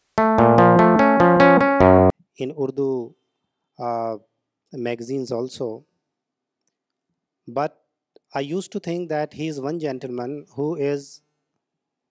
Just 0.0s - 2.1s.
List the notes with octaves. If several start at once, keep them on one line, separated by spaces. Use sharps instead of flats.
A3
A#2
F3
A3
C#4
F3
C#4
C#4
F#2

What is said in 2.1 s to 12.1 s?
in Urdu uh, magazines also. But I used to think that he is one gentleman who is